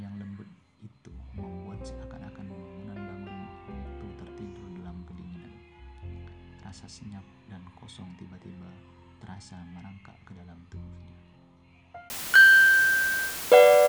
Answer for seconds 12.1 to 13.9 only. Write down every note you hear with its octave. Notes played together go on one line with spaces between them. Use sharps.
F#6 G6
B4 D5 F#5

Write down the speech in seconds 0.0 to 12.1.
yang lembut itu membuat seakan-akan bangunan bangun itu tertidur dalam kedinginan. Rasa senyap dan kosong tiba-tiba terasa merangkak ke dalam tubuhnya.